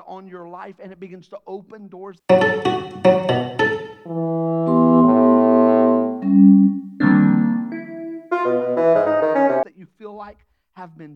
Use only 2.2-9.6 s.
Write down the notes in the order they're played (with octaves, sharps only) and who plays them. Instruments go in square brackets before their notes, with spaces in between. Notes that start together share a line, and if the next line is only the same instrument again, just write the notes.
[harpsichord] F#3
A4
F#4
F#3
B2
A4
[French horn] E3
[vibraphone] B3 G4 C6
[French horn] A2
[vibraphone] G3 C#4
[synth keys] D#3 F3 G3 A#3 C4 D4
E4
[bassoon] F4
B2
B2
E3
G#2
D#4
D#3
C#4
C3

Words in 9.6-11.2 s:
that you feel like have been